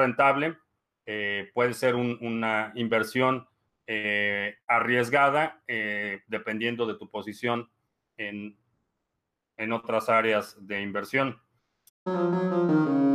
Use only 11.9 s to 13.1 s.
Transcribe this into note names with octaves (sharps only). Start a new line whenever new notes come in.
F#3
F3
F#3
F3
D#3
C#3